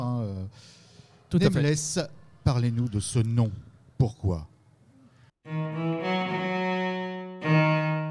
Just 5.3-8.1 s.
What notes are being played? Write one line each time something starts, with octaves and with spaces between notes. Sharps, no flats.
D#3
E3
F#3
F#3
D#3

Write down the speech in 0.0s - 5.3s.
hein, euh. Tout à fait. Nameless, parlez-nous de ce nom. Pourquoi?